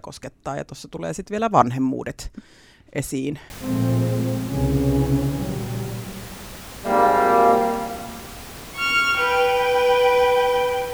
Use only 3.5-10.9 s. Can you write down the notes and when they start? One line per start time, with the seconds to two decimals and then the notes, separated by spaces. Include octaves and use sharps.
3.61 A#2 F3 G#3 A3 C4
4.46 C2 C#3 E3 C#4
5.36 A#2 F#3 G3
6.84 G#1 G3 A#3
8.76 C#6 F6
9.19 B4 G5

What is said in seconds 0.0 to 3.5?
koskettaa ja tuossa tulee sitten vielä vanhemmuudet esiin,